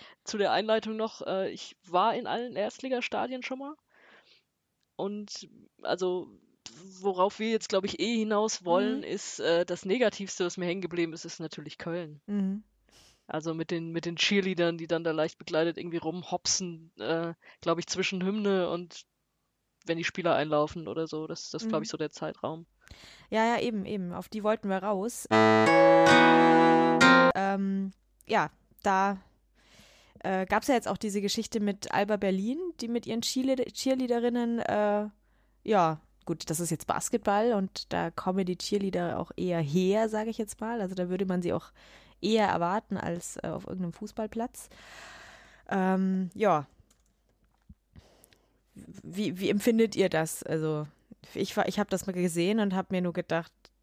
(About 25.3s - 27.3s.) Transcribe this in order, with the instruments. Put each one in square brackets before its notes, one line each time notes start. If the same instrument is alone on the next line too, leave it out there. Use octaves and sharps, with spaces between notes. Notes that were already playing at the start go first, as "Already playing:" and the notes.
[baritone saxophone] A2
[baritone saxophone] E3 [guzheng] C#5
[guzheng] B3 D#4 F#4
F3 C4 A#4